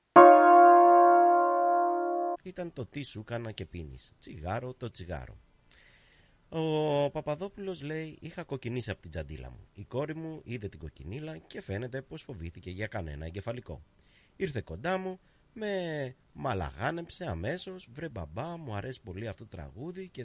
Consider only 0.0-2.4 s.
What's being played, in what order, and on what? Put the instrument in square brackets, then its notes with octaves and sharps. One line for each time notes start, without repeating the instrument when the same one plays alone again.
[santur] D#4 F4 C#5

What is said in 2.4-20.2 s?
ήταν το «Τι σου κάνα και πίνεις», τσιγάρο το τσιγάρο. Ο Παπαδόπουλος λέει: Είχα κοκκινήσει από την τζαντίλα μου. Η κόρη μου είδε την κοκκινίλα και φαίνεται πως φοβήθηκε για κανένα εγκεφαλικό. Ήρθε κοντά μου, με μαλαγάνεψε αμέσως. Βρε μπαμπά, μου αρέσει πολύ αυτό το τραγούδι και